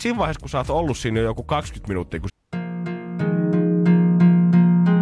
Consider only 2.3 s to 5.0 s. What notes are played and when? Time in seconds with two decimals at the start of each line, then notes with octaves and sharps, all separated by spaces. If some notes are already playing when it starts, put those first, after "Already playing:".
2.53 F3 A#3
2.86 F3 A#3
3.19 D#3 G#3
3.53 F3
3.85 F3 A#3
4.20 F3 A#3
4.53 F3 A#3
4.86 G#3 C4